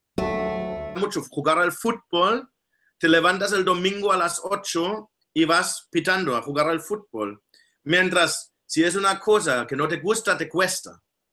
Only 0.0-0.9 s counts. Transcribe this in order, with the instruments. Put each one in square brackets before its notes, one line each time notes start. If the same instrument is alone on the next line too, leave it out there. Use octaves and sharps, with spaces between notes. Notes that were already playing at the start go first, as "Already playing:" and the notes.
[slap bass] D2 F#3 [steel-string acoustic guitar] A3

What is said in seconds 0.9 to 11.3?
mucho jugar al fútbol, te levantas el domingo a las 8 y vas pitando a jugar al fútbol. Mientras, si es una cosa que no te gusta, te cuesta.